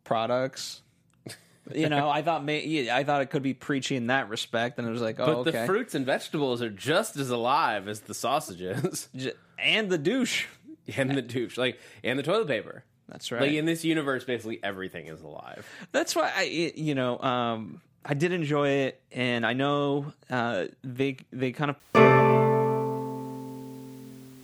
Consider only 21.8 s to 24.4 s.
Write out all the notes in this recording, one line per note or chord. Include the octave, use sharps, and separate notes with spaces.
C3 A3 D5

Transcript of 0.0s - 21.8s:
products. You know, I thought may, I thought it could be preachy in that respect, and it was like, oh, But okay, the fruits and vegetables are just as alive as the sausages and the douche. and the douche, like and the toilet paper. That's right. Like in this universe, basically everything is alive. that's why I, you know, um, I did enjoy it, and I know uh, they they kind of